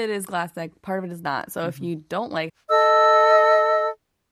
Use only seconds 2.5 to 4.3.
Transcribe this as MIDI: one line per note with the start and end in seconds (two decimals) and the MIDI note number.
2.69 3.88 69
2.69 3.88 75
2.69 3.88 88